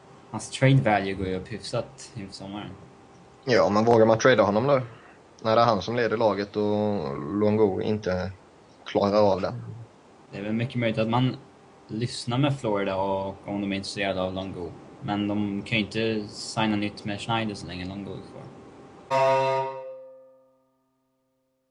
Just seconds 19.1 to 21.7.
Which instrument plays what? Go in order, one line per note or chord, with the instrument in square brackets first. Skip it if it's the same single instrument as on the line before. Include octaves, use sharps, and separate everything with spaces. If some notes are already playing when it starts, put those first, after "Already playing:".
Already playing: [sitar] C3